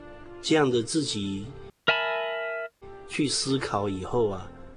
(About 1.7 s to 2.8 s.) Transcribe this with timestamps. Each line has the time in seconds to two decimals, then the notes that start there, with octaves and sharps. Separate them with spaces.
1.88 A#4 E5 G#5 A5 B5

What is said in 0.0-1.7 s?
这样的自己